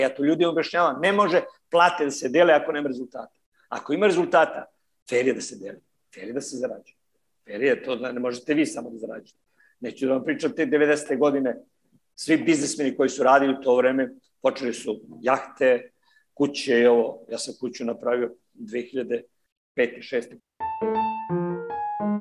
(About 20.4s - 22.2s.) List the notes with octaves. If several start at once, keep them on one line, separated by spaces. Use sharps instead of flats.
A5
A3
A5
F3
A#4
G#5
G#3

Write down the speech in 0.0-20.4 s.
Ja to ljudi objašnjavam, ne može plate da se dele ako nema rezultata. Ako ima rezultata, fair je da se deli, fair je da se zarađuje. Fair je to, da ne možete vi samo da zarađujete. Neću da vam pričam te 90. godine, svi biznismeni koji su radili u to vreme, počeli su jahte, kuće i ovo, ja sam kuću napravio 2005. 6.